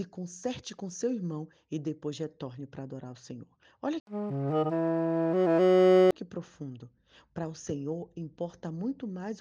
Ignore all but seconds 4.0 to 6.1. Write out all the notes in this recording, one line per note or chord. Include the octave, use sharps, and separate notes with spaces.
G#3
C#3
D#3
D#3
E3
F#3
E3
F#3